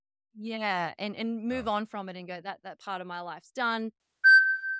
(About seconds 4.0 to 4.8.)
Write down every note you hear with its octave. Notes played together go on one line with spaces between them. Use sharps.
G6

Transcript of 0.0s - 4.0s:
yeah, and and move Yeah. on from it and go that that part of my life's done.